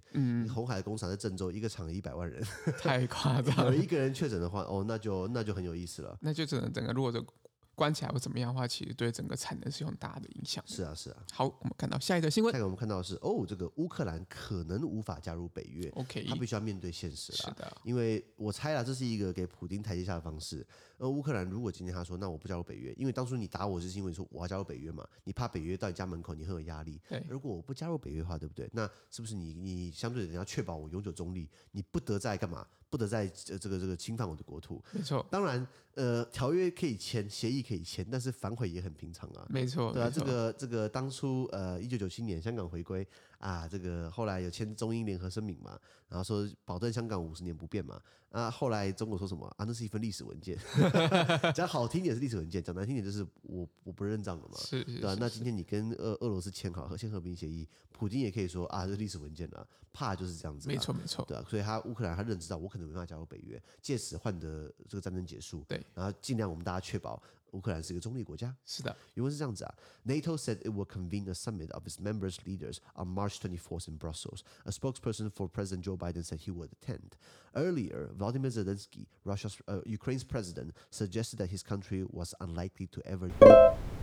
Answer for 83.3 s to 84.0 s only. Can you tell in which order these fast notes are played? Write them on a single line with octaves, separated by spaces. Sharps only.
C#5 C5 E5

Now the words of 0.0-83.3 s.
嗯，红海的工厂在郑州，一个厂一百万人，太夸张了。有一个人确诊的话，哦，那就那就很有意思了。那就只能整个如果这。关起来或怎么样的话，其实对整个产能是有很大的影响。是啊，是啊。好，我们看到下一则新闻。下一个我们看到的是哦，这个乌克兰可能无法加入北约。OK，他必须要面对现实了。是的，因为我猜啦，这是一个给普丁台阶下的方式。而乌克兰如果今天他说，那我不加入北约，因为当初你打我就是因为你说我要加入北约嘛，你怕北约到你家门口，你很有压力。对，如果我不加入北约的话，对不对？那是不是你你相对的你要确保我永久中立，你不得再干嘛？不得再这个这个侵犯我的国土。没错，当然，呃，条约可以签，协议可以签，但是反悔也很平常啊。没错，对啊，这个这个当初呃，一九九七年香港回归啊，这个后来有签中英联合声明嘛，然后说保证香港五十年不变嘛。啊，后来中国说什么啊？那是一份历史文件，讲好听点是历史文件，讲难听点就是我我不认账了嘛。是，是，是，对啊，那今天你跟俄俄罗斯签好和签和平协议，普京也可以说啊，这是历史文件了，怕就是这样子。没错，没错。对啊，所以他乌克兰他认知到我可能没办法加入北约，借此换得这个战争结束。对，然后尽量我们大家确保。乌克兰是一个中立国家。是的，原文是这样子啊。NATO said it will convene a summit of its members leaders on March 24th in Brussels. A spokesperson for President Joe Biden said he would attend. Earlier, Vladimir Zelensky, Russia's uh, Ukraine's president, suggested that his country was unlikely to ever